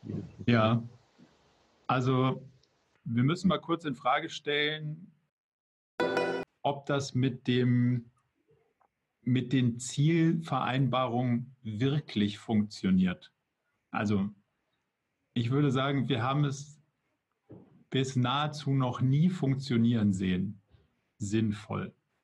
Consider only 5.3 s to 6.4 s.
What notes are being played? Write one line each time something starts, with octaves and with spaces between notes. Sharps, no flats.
F3 C4 G4 B4 D5
B4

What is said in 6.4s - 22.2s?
ob das mit dem mit den Zielvereinbarungen wirklich funktioniert. Also ich würde sagen, wir haben es bis nahezu noch nie funktionieren sehen, sinnvoll.